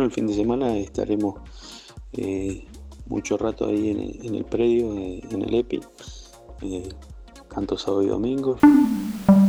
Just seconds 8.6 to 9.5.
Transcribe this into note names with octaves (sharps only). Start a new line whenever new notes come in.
D4
C4
A3
G3
A3
G3
G3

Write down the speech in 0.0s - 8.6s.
el fin de semana estaremos eh, mucho rato ahí en el, predio, eh, en el EPI, tanto sábado y domingo,